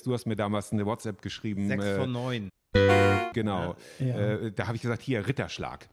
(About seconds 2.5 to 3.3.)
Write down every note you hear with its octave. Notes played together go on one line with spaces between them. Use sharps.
G2 B4
A#3 F4 F#4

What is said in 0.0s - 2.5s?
du hast mir damals eine WhatsApp geschrieben. Sechs von neun.